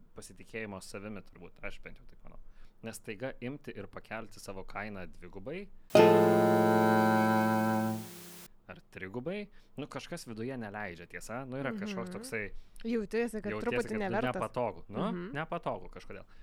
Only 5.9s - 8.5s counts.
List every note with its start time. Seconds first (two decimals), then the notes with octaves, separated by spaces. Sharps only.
5.95 A2 F3 G#3 A4 D#5